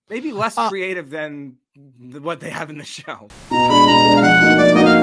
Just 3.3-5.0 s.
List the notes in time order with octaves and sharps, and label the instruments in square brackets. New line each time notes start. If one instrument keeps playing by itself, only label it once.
[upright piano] B2 [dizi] A#5
[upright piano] G#3 D4 [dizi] B5
[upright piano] B2 [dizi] A#5
[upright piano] G#3 D4
[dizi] F5
[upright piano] F3 [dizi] F#5
[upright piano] A#3 D#4 F#4
[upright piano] F3 [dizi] D5
[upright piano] A#3 D#4 F#4 [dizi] D#5
[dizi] F5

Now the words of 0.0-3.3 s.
Maybe less Uh, creative than th- what they have in the show.